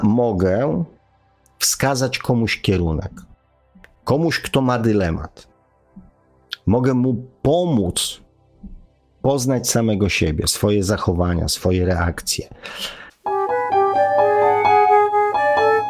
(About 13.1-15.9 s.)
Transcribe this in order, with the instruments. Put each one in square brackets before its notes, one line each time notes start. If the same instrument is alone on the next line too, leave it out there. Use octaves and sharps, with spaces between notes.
[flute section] G4 [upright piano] G#5
[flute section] B4 [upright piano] G#5
[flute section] G4 [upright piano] G5
[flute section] D5 [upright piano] G5
[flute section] G#4 [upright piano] G#5
[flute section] F#5 [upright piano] A5
[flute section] G#4 [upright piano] G#5
[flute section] G#4
G#4
[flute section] D5 [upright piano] G#5
[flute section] A4 [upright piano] G#5